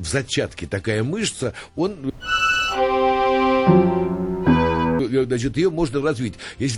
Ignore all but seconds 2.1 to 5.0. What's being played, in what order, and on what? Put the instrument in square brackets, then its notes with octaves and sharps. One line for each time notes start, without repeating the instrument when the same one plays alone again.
[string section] E6 F#6
C4 G4
[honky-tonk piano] F#2 F3 F#3
[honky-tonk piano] E2 [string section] B4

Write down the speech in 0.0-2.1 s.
в зачатке такая мышца, он,